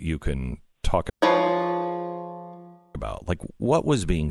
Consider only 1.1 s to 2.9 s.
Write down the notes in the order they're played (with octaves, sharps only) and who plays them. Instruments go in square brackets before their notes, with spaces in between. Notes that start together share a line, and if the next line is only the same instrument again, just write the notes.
[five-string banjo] F3 G#4 B4 C#5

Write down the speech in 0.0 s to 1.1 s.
you can talk